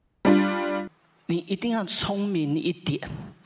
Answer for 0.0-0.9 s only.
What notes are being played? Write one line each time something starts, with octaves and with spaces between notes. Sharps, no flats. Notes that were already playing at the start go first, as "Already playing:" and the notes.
G3 D4 F4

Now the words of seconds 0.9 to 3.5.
你一定要聪明一点。